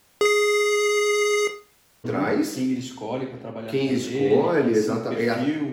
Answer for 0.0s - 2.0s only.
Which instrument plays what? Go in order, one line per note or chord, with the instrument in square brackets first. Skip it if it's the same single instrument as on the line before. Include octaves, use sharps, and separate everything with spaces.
[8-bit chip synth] G#4 C7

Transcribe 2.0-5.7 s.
trás. Quem ele escolhe para trabalhar Quem ele escolhe, exatamente.